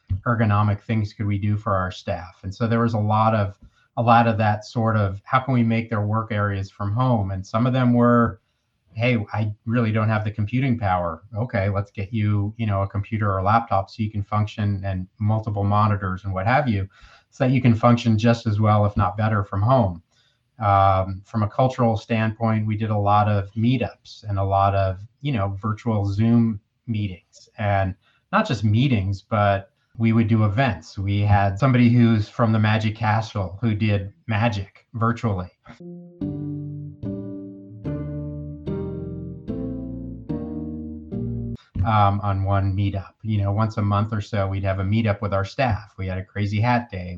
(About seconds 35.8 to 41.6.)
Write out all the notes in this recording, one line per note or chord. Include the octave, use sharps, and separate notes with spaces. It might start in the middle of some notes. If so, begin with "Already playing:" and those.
Already playing: F3
G2 D3 G3 D4
A2 G3 D4
D#2 D3 G3 D4
F1 F2 D#3 G3
A#1 A2 A3 C4
D#2 D#3 A#3 D4
A#1 A#2 G3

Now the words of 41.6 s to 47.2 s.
um, on one meetup. You know, once a month or so, we'd have a meetup with our staff. We had a crazy hat day.